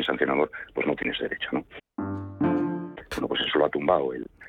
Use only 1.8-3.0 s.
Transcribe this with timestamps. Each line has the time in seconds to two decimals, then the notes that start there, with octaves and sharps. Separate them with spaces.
1.98 G2
2.41 D3 F3